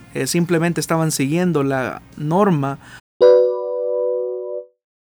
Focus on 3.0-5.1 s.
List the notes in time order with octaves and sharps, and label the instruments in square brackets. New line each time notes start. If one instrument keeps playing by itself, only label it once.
[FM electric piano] F#4 B4 D5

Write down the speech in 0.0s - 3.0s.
eh, simplemente estaban siguiendo la norma